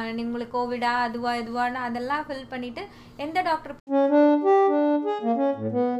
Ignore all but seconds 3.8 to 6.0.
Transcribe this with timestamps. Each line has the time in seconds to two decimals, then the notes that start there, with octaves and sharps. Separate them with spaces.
3.90 C#4
4.09 D4
4.44 G4
4.68 D4
5.05 G#4
5.23 A#3
5.36 C#4
5.55 A2
5.72 B3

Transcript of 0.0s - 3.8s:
உங்களுக்கு கோவிடா அதுவா இதுவான்னு அதெல்லாம் ஃபில் பண்ணிட்டு எந்த டாக்டர்